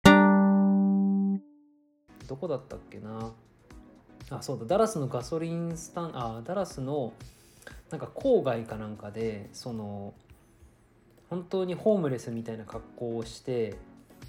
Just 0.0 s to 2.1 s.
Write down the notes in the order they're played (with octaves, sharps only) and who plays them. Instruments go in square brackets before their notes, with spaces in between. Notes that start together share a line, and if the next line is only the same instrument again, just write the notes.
[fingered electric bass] G3 [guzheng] D4 A#5